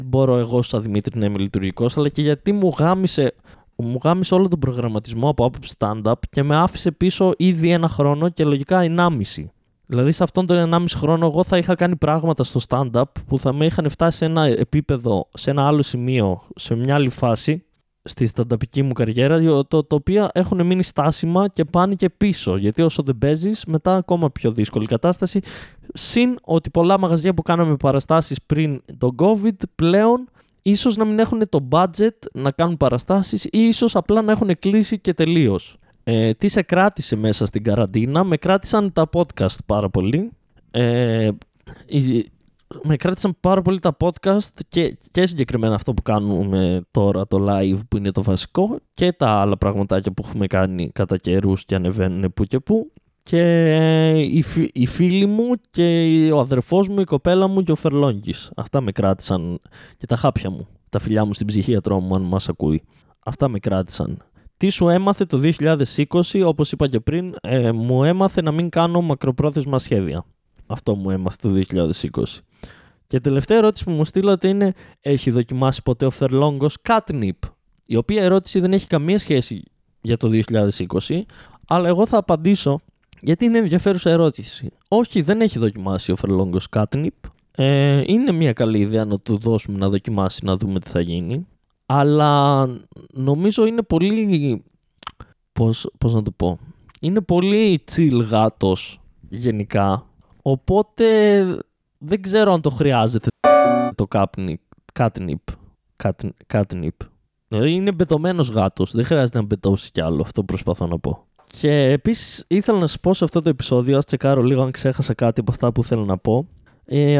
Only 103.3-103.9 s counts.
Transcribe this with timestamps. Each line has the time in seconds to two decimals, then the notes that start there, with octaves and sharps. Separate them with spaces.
103.44 C#4 D5 F#5
103.64 B2